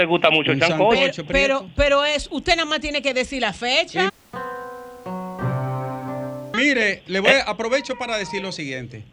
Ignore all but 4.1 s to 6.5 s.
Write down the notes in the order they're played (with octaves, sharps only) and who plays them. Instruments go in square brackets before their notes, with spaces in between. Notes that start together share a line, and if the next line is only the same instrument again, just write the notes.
[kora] B3 C4
F#3
[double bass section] C3 [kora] D4 G4
[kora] D4